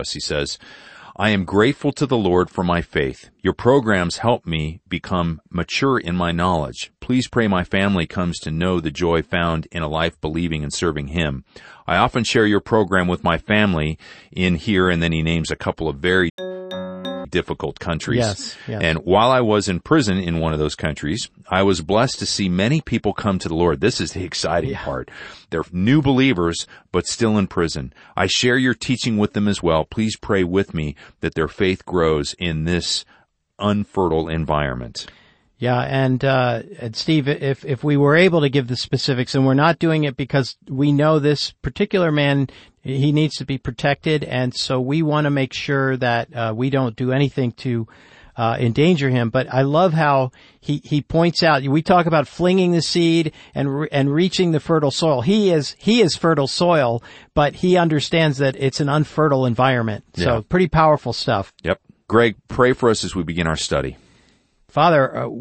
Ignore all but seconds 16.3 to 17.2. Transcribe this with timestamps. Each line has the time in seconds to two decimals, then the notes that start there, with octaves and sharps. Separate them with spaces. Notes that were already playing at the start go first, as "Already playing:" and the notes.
16.38 F#3 C#5
16.71 F#2 C#5
17.04 C4 C#5